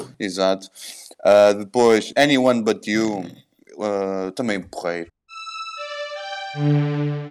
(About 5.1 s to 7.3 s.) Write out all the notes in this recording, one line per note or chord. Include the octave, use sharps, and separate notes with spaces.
E6
D5
G5
D3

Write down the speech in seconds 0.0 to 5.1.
Exato. Ah, depois, Anyone But You, ah, também porreiro.